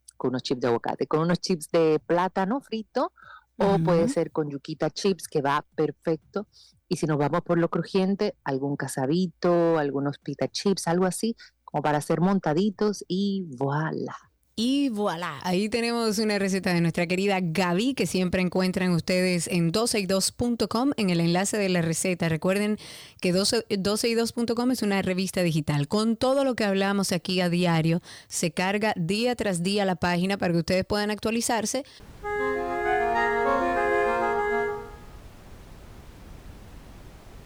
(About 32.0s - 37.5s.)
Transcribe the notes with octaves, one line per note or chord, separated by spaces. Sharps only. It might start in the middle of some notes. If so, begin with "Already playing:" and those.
G#4
C4
F4
G#4
F4 F#5
A#3
G#4 A#5
A#3
C4 C#5
F4
G#4 C5
F4
A#3
G#4
G#4
A#3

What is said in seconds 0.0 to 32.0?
con unos chips de aguacate, con unos chips de plátano frito o puede ser con yuquita chips, que va perfecto. Y si nos vamos por lo crujiente, algún casabito, algunos pita chips, algo así, como para hacer montaditos y voilà. Y voilà, ahí tenemos una receta de nuestra querida Gaby que siempre encuentran ustedes en 12y2.com en el enlace de la receta. Recuerden que 12, 12y2.com es una revista digital. Con todo lo que hablamos aquí a diario, se carga día tras día la página para que ustedes puedan actualizarse